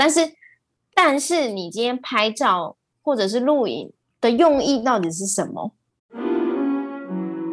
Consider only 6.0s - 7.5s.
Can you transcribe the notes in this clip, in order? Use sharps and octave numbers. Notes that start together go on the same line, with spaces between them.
A#3 B3 D4 E4 F4 G4
C#4
E3 F#3